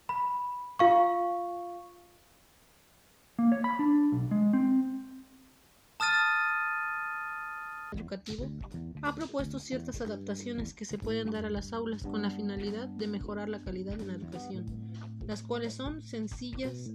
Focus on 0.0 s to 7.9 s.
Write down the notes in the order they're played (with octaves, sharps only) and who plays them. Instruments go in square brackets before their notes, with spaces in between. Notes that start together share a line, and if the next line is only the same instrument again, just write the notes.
[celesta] B5
F4 F5 C#6
[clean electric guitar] A#3
C#5
B5
D4
B1
G#3
C4
[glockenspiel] A5 D#6 F6 A6 D#7